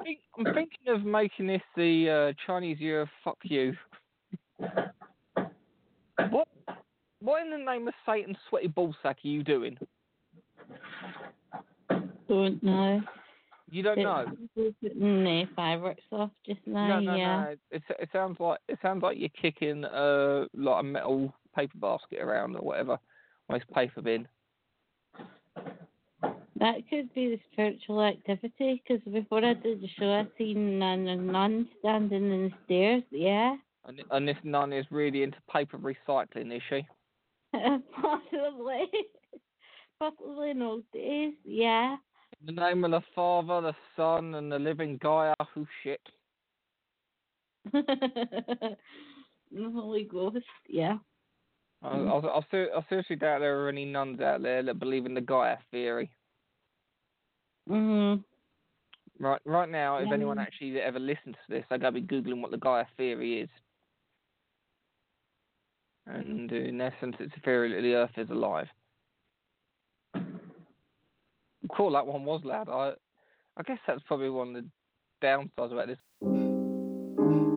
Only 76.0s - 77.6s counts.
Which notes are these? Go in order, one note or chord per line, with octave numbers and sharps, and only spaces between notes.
G#2 G3 C4
D#2 D#3 G#3 D4 G#4